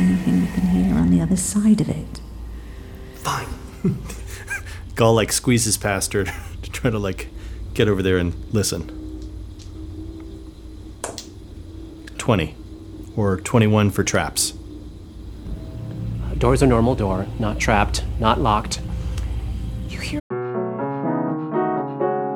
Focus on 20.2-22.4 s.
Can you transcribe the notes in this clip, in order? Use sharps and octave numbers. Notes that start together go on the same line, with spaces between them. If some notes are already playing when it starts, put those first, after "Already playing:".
B2
F#3 A3
C#3
E3 B3 D#4
D#3
A3 D#4 F#4
C#3
G#3 C#4 F#4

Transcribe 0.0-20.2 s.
anything we can hear on the other side of it. Fine. Gull like squeezes past her to try to like get over there and listen. 20 or 21 for traps. Door's a normal door, not trapped, not locked. You